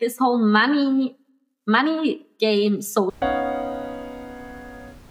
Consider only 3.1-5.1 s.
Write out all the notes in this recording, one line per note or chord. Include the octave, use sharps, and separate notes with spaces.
B3 C#4 D#4 C#5 F5 F#5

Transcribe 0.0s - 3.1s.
this whole money money game so